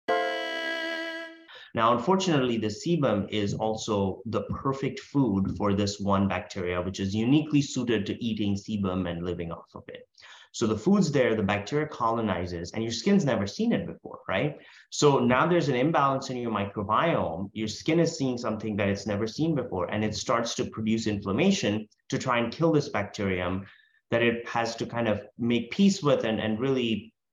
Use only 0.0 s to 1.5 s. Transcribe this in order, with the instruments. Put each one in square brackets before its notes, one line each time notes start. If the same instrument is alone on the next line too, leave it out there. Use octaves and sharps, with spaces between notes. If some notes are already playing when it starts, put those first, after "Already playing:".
[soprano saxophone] E4 [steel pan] A4 C5 F5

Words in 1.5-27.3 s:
Now, unfortunately, the sebum is also the perfect food for this one bacteria, which is uniquely suited to eating sebum and living off of it. So the food's there, the bacteria colonizes, and your skin's never seen it before, right? So now there's an imbalance in your microbiome. Your skin is seeing something that it's never seen before, and it starts to produce inflammation to try and kill this bacterium that it has to kind of make peace with and, and really